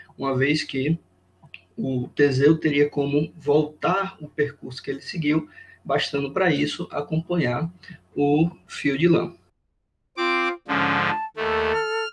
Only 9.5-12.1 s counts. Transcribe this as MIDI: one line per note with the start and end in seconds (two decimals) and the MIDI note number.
10.17 10.48 60
10.17 10.52 65
10.17 10.48 86
10.68 11.10 44
10.68 11.10 50
10.68 11.10 53
10.68 10.95 61
11.05 11.25 81
11.37 11.72 39
11.37 11.72 57
11.37 12.05 69
11.74 12.08 89